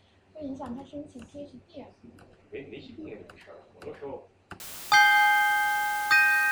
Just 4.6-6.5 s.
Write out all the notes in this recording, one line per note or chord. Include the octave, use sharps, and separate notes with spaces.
G#5 D#6 G6 C7 G7
D#6 G6 A#6 D#7